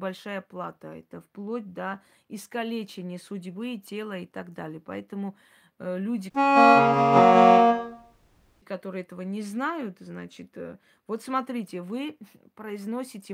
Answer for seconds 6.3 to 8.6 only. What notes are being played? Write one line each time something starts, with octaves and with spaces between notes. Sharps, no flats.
C#4
A#3
C#3
A#3
F#3
A#3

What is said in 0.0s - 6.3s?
большая плата, это вплоть до искалечения судьбы, тела и так далее. Поэтому люди,